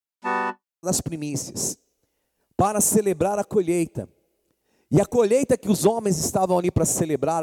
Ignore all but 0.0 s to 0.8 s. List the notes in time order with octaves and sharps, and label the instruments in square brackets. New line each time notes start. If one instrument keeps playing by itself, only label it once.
[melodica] G3 B3 F#4 A5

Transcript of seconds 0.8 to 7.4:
das primícias, para celebrar a colheita. E a colheita que os homens estavam ali para celebrar,